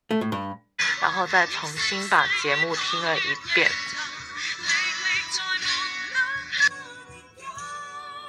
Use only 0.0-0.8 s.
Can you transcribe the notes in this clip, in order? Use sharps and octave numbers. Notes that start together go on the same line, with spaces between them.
A3
A2
G2